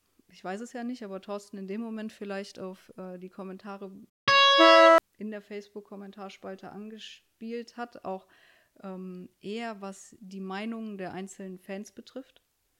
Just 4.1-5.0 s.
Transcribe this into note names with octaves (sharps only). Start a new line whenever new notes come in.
C#5
E4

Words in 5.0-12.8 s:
in der Facebook-Kommentarspalte angespielt hat, auch ähm, eher was die Meinungen der einzelnen Fans betrifft.